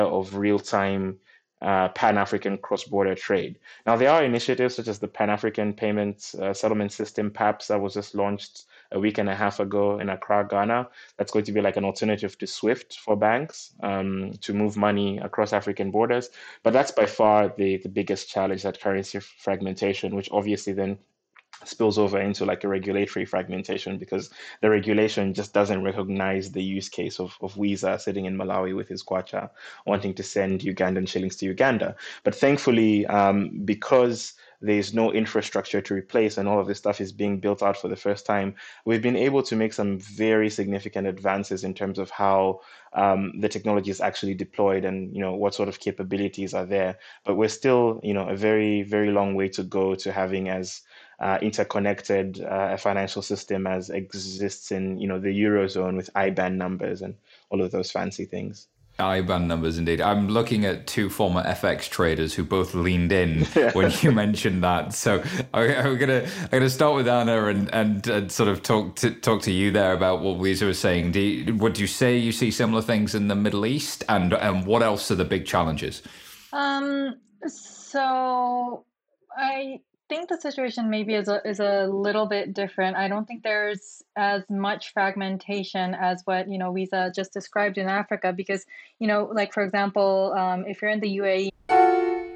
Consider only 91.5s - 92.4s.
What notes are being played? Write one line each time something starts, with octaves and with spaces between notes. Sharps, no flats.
F4 F#4 A4 F#5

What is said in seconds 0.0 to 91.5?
of real time uh, Pan African cross border trade. Now, there are initiatives such as the Pan African Payments uh, Settlement System, PAPSS, that was just launched a week and a half ago in Accra, Ghana. That's going to be like an alternative to SWIFT for banks um, to move money across African borders. But that's by far the, the biggest challenge that currency fragmentation, which obviously then spills over into like a regulatory fragmentation because the regulation just doesn't recognize the use case of, of Wiza sitting in Malawi with his kwacha wanting to send Ugandan shillings to Uganda. But thankfully, um, because there's no infrastructure to replace and all of this stuff is being built out for the first time we've been able to make some very significant advances in terms of how um, the technology is actually deployed and you know what sort of capabilities are there but we're still you know a very very long way to go to having as uh, interconnected uh, financial system as exists in you know the eurozone with IBAN numbers and all of those fancy things. IBAN numbers, indeed. I'm looking at two former FX traders who both leaned in when you mentioned that. So I'm gonna I'm gonna start with Anna and and, and sort of talk to talk to you there about what Wiza was saying. Do you, would you say you see similar things in the Middle East, and and what else are the big challenges? Um. So I think the situation maybe is a, is a little bit different. I don't think there's as much fragmentation as what you know Wiza just described in Africa, because you know, like for example, um, if you're in the UAE